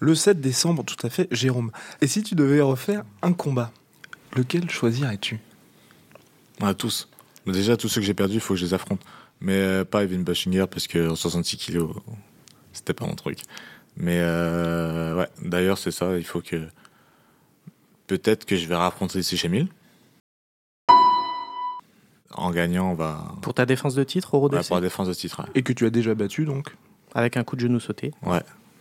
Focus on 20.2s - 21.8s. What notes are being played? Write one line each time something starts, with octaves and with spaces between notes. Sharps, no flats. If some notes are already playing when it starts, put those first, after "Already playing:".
B5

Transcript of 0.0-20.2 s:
Le 7 décembre, tout à fait, Jérôme. Et si tu devais refaire un combat, lequel choisirais-tu? Ouais, tous. Mais déjà, tous ceux que j'ai perdus, il faut que je les affronte. Mais euh, pas Evan Bashinger, parce que en 66 kilos, c'était pas mon truc. Mais euh, ouais, d'ailleurs, c'est ça, il faut que. Peut-être que je vais raffronter ici 1000.